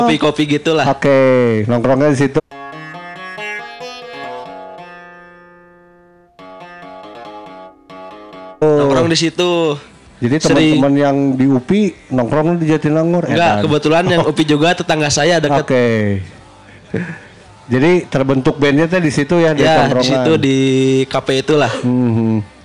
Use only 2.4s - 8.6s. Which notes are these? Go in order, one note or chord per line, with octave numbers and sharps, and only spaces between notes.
C#3
D#3
F3
F#3
G#3
A#3
B3
A#3
C#3
B2
F#2
F3
F#2
F3
F#2
G#2
A#2
G#2
F#2
F#2
G#2
F#2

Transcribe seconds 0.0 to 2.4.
kopi-kopi gitulah Oke, nongkrongnya di situ.